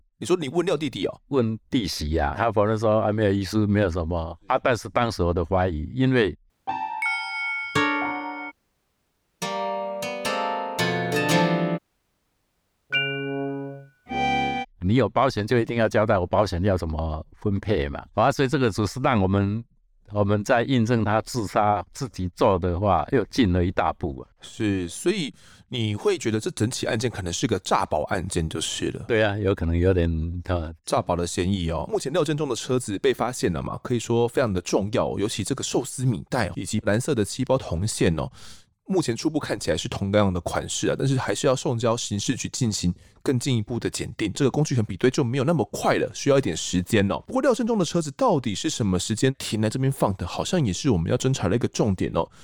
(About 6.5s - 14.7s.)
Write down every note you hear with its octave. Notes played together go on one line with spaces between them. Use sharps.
G5 A5 A#5
F6 C#7
D4 A4 A#4 C#5
F#5 A#5
G3 A#3
B3
G#3 A#3 C4 A4 A#4
F2 B2 F4 F#5 B5
D3 D#5 A5
E3 F3 G3 B3 C4 D4
C#3 F#6 D7 F7
C#2 B3 G5